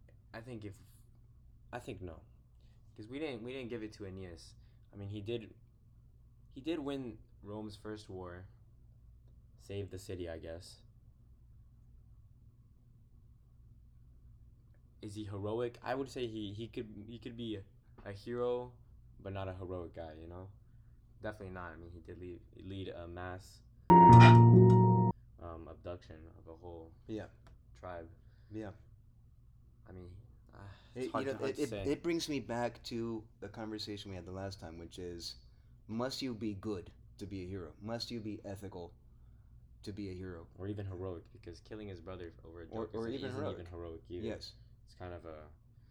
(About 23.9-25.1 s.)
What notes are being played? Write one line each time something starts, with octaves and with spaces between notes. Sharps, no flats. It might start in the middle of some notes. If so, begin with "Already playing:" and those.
Already playing: F3 A#5
A#2
F#3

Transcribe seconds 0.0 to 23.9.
I think if, I think no, because we didn't we didn't give it to Aeneas. I mean, he did, he did win Rome's first war. Saved the city, I guess. Is he heroic? I would say he he could he could be a, hero, but not a heroic guy. You know, definitely not. I mean, he did lead lead a mass